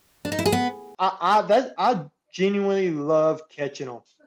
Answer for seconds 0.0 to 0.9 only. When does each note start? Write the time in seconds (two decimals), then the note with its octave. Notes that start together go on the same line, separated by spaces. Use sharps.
0.25 D4
0.32 D#4
0.39 E4
0.46 G#4
0.52 B3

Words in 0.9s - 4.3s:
I I that I genuinely love catching them